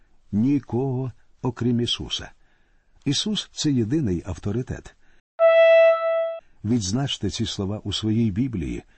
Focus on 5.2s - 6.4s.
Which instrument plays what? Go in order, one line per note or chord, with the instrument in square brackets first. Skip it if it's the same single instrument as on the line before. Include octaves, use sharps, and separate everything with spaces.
[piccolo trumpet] E5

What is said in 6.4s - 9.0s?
Відзначте ці слова у своїй Біблії,